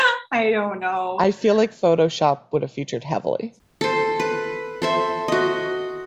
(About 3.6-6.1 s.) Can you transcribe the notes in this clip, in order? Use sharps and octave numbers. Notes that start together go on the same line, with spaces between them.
A4 C5
B4
A4 C5 E5
F#4 D#5